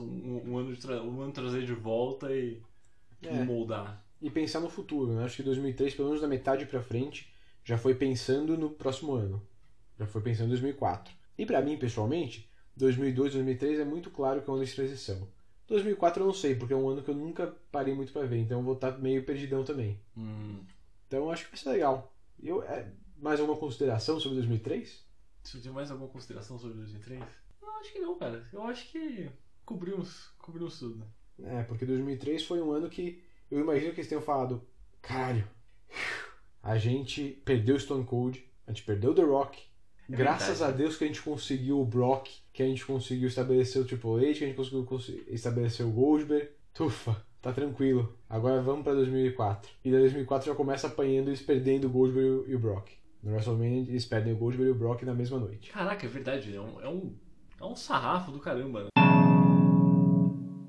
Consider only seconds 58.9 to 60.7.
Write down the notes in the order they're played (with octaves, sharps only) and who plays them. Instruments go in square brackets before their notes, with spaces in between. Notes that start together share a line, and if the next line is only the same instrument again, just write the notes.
[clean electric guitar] B1 E2 C#3 A5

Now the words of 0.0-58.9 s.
Um, um ano, de tra... um ano trazer de volta e, É. moldar. e pensar no futuro. Né? Acho que 2003, pelo menos da metade pra frente, já foi pensando no próximo ano. Já foi pensando em 2004. E pra mim, pessoalmente, 2002, 2003 é muito claro que é um ano de transição. 2004 eu não sei, porque é um ano que eu nunca parei muito pra ver, então eu vou estar meio perdidão também. Hum, Então acho que vai ser legal. Eu, é, mais alguma consideração sobre 2003? Você tem mais alguma consideração sobre 2003? Não, acho que não, cara. Eu acho que cobrimos, cobrimos tudo. É, porque 2003 foi um ano que eu imagino que eles tenham falado: caralho, a gente perdeu o Stone Cold, a gente perdeu The Rock. É Graças verdade. a Deus que a gente conseguiu o Brock, que a gente conseguiu estabelecer o Triple H, que a gente conseguiu estabelecer o Goldberg. Tufa, tá tranquilo. Agora vamos pra 2004. E daí 2004 já começa apanhando eles perdendo o Goldberg e o Brock. No WrestleMania eles perdem o Goldberg e o Brock na mesma noite. Caraca, é verdade. É um, é um, é um sarrafo do caramba, né?